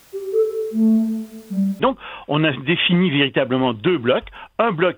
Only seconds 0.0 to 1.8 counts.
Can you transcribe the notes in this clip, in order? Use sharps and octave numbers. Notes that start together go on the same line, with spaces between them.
G4
A4
A3
G3